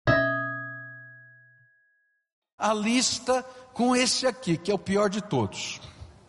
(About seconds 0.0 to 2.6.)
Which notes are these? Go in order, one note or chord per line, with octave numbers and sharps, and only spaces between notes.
B2 C#4 D#5 E5 G#6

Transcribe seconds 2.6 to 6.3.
a lista com esse aqui, que é o pior de todos.